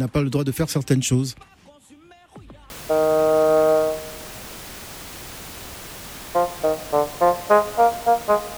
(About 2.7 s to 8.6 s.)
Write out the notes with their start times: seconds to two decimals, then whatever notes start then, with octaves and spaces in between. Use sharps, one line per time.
2.90 D#3
6.35 F3
6.63 D#3
6.93 D3
7.21 F3
7.50 G#3
7.78 A#3
8.07 A#3
8.28 G#3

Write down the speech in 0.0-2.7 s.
n'a pas le droit de faire certaines choses.